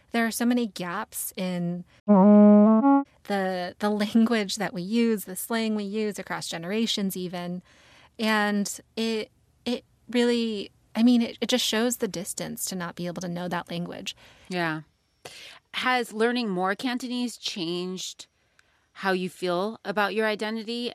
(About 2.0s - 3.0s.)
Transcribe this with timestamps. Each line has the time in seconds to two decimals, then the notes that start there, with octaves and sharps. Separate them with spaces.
2.09 G#3
2.16 F#3
2.24 G#3
2.67 A3
2.82 C#4